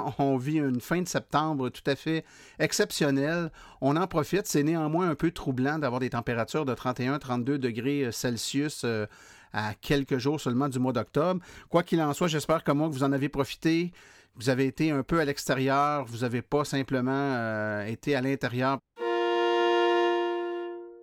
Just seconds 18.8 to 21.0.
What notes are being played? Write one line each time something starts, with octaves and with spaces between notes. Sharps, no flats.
F4 A#4